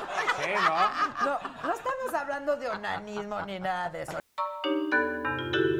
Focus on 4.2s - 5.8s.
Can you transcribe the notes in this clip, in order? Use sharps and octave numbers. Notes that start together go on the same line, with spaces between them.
D5 A#5 C#6 E6
D4 D#4 G4 C#5
D#2 B3 A4 D5 G#6 A6
E2 G2 C3
F4
D3 E4 F#4 G4 A4